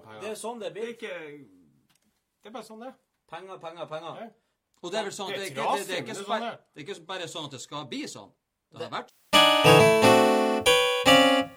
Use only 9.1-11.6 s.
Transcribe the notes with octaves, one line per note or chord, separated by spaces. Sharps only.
D4 D#4 D5 F#5 G#5
D3 E3 D#4 E4 C#5
A3 E4
A3 C4 D4 F#4
B4 C#5 G5
C4 C#4 D5 F5